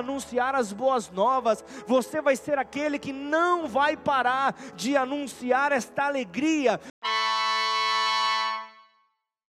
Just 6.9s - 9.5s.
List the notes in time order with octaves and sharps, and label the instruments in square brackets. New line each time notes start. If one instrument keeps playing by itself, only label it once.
[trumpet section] A3 A4 B5 C#6